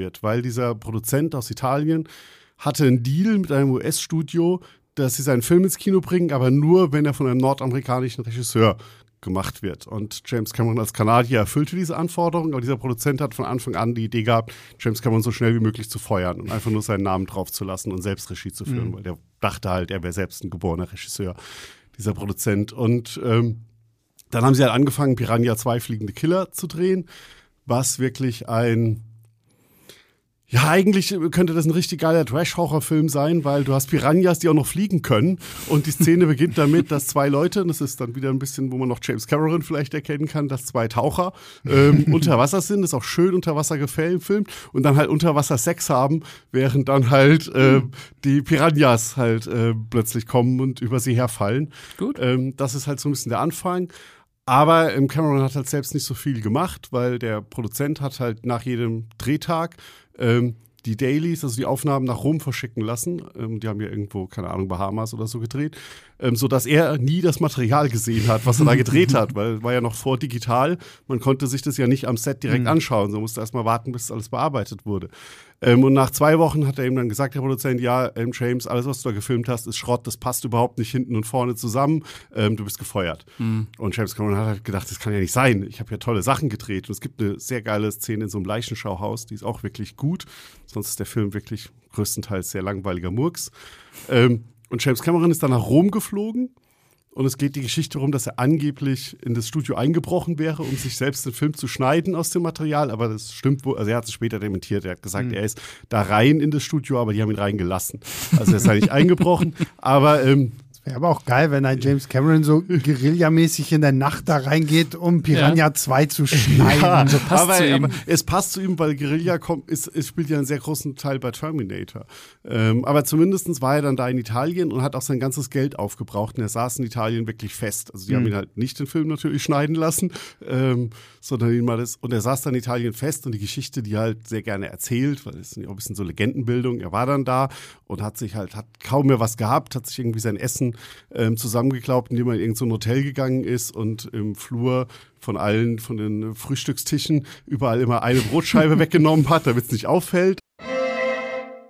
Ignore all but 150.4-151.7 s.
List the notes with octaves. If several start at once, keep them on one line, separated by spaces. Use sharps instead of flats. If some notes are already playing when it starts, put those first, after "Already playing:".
A#3 C4 C5 E5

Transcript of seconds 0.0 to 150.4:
wird, weil dieser Produzent aus Italien hatte einen Deal mit einem US-Studio, dass sie seinen Film ins Kino bringen, aber nur, wenn er von einem nordamerikanischen Regisseur gemacht wird. Und James Cameron als Kanadier erfüllte diese Anforderung, aber dieser Produzent hat von Anfang an die Idee gehabt, James Cameron so schnell wie möglich zu feuern und einfach nur seinen Namen drauf zu lassen und selbst Regie zu führen, mhm. weil der dachte halt, er wäre selbst ein geborener Regisseur, dieser Produzent. Und ähm, dann haben sie halt angefangen, Piranha 2 Fliegende Killer zu drehen, was wirklich ein ja, eigentlich könnte das ein richtig geiler Trash-Horror-Film sein, weil du hast Piranhas, die auch noch fliegen können. Und die Szene beginnt damit, dass zwei Leute, und das ist dann wieder ein bisschen, wo man noch James Cameron vielleicht erkennen kann, dass zwei Taucher ähm, unter Wasser sind, das ist auch schön unter Wasser gefilmt und dann halt unter Wasser Sex haben, während dann halt äh, die Piranhas halt äh, plötzlich kommen und über sie herfallen. Gut. Ähm, das ist halt so ein bisschen der Anfang. Aber ähm, Cameron hat halt selbst nicht so viel gemacht, weil der Produzent hat halt nach jedem Drehtag ähm, die Dailies, also die Aufnahmen nach Rom verschicken lassen. Ähm, die haben ja irgendwo, keine Ahnung, Bahamas oder so gedreht, ähm, so dass er nie das Material gesehen hat, was er da gedreht hat, weil war ja noch vor digital. Man konnte sich das ja nicht am Set direkt mhm. anschauen, so musste erst mal warten, bis alles bearbeitet wurde. Ähm, und nach zwei Wochen hat er ihm dann gesagt, der Produzent, ja, ähm, James, alles, was du da gefilmt hast, ist Schrott, das passt überhaupt nicht hinten und vorne zusammen, ähm, du bist gefeuert. Mhm. Und James Cameron hat halt gedacht, das kann ja nicht sein. Ich habe ja tolle Sachen gedreht. Und es gibt eine sehr geile Szene in so einem Leichenschauhaus, die ist auch wirklich gut. Sonst ist der Film wirklich größtenteils sehr langweiliger Murks. Ähm, und James Cameron ist dann nach Rom geflogen und es geht die Geschichte darum, dass er angeblich in das Studio eingebrochen wäre, um sich selbst den Film zu schneiden aus dem Material. Aber das stimmt wohl. Also er hat es später dementiert. Er hat gesagt, mhm. er ist da rein in das Studio, aber die haben ihn reingelassen. Also er ist da nicht eingebrochen. Aber ähm, Wäre aber auch geil, wenn ein James Cameron so guerillamäßig in der Nacht da reingeht, um Piranha ja. 2 zu schneiden. Ja, so passt aber, zu ihm. aber es passt zu ihm, weil Guerilla kommt, ist, es spielt ja einen sehr großen Teil bei Terminator. Ähm, aber zumindest war er dann da in Italien und hat auch sein ganzes Geld aufgebraucht und er saß in Italien wirklich fest. Also die mhm. haben ihn halt nicht den Film natürlich schneiden lassen, ähm, sondern ihn mal das, und er saß dann in Italien fest und die Geschichte, die er halt sehr gerne erzählt, weil es ist ja auch ein bisschen so Legendenbildung, er war dann da und hat sich halt, hat kaum mehr was gehabt, hat sich irgendwie sein Essen ähm, zusammengeklaubt, indem er in irgendein so Hotel gegangen ist und im Flur von allen, von den Frühstückstischen überall immer eine Brotscheibe weggenommen hat, damit es nicht auffällt